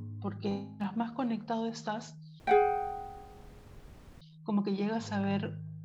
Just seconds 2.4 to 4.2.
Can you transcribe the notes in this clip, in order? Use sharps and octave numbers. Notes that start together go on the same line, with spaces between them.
G#4 F#5 G5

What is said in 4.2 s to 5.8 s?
como que llegas a ver